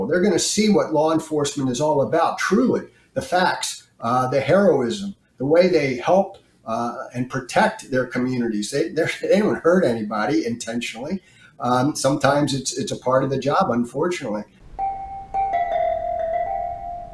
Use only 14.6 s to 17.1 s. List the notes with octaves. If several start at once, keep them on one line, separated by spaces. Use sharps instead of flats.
G5
G5
F5
E5
E5
F5
G5